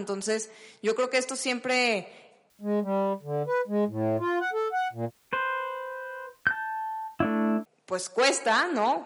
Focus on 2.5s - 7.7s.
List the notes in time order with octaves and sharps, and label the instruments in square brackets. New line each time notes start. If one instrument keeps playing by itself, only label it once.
[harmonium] G#3
G3
D3
B4
G#3
A2
F4
F#5
A4
F#5
A#2
[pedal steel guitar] B4 C5
A5 G6
A3 D4 E4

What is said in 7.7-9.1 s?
pues cuesta, ¿no?